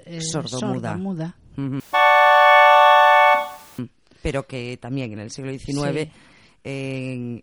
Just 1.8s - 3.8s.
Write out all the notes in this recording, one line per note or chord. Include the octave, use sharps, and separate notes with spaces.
D5 F#5 A5 C#6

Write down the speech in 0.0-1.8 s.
eh, Sordomuda.